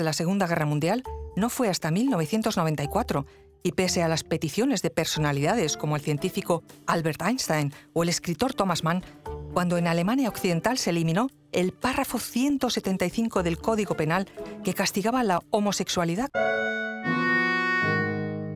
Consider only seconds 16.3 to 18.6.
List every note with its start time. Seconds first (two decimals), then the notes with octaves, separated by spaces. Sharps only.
16.35 A3 C#5 E5 F#5
17.04 F3 B3 F#4
17.82 G#2 D#3